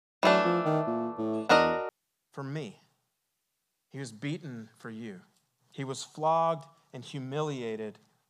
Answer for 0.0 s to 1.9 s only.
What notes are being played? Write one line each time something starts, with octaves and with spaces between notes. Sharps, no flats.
E3 F#3 A3 D4
F3
D#3
A#2
A2
E2 D4 F#4 A#4 D#5